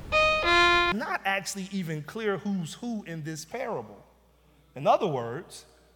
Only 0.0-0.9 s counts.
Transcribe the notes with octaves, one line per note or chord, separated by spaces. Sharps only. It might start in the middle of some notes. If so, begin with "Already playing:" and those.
D#5
F4